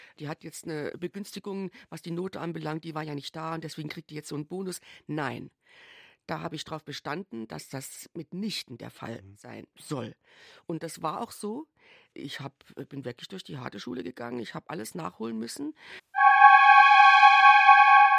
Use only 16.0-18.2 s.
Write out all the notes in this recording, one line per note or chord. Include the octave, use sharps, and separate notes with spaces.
G5 G#5 C#6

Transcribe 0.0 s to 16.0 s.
die hat jetzt eine Begünstigung, was die Note anbelangt, die war ja nicht da und deswegen kriegt die jetzt so einen Bonus. Nein. Da habe ich darauf bestanden, dass das mitnichten der Fall mhm. sein soll. Und das war auch so. Ich hab, bin wirklich durch die harte Schule gegangen. Ich habe alles nachholen müssen.